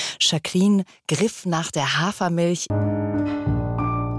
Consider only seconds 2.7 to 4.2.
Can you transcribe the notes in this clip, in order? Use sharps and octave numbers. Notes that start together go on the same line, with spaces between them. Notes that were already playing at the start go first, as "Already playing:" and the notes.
Already playing: G#2 D4
D4
D4
A#1
D4 D6